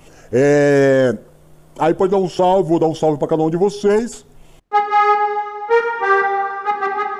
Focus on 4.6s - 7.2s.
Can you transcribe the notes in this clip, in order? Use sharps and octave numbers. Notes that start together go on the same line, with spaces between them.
G#4
G#4
A#4
G4
G#4
G4
G#4